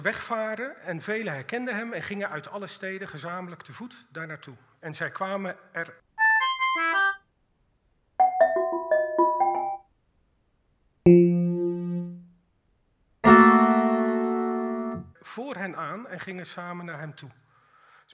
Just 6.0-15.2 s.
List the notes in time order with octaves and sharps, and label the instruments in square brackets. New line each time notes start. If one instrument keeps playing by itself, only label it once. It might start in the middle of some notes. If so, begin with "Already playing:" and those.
[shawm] A5
C6
C6
E4
G4
[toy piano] F#5
E5
F#4
F4
D#5
F4
G5
G#5
[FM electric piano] F3
[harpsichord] A3 A#3 F#4 A4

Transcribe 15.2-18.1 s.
voor hen aan en gingen samen naar hem toe. Dus